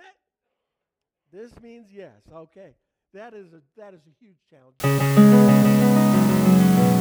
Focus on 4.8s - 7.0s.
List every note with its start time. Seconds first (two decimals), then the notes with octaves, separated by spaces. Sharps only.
4.83 C#3
5.00 C#3
5.16 G#3
5.32 B3
5.48 C#3
5.65 C#3
5.81 B3
5.96 D#4
6.13 F#2
6.29 F#2
6.45 F#3
6.60 C#4
6.77 B2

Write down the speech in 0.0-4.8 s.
it? This means yes. Okay. That is a, that is a huge challenge.